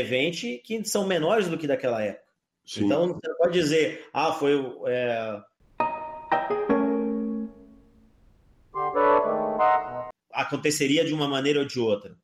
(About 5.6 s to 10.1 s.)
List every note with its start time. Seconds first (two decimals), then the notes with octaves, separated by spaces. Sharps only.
5.80 D#5 A#5
6.32 D#5 E5 G5 A#5
6.50 G#4
6.69 A3 C#4 A#4
8.75 D3 G4 C6
8.95 D4 A4 B4 C#5 D5 E5
9.25 D#3 G#3 A3
9.59 D#5 F#5 A#5 C6 E6
9.86 B2